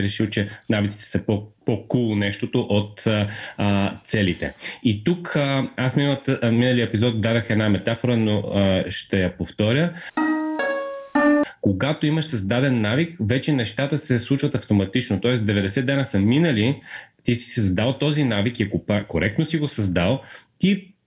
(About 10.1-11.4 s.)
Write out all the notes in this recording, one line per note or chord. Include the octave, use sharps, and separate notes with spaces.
D#4
C#5
D4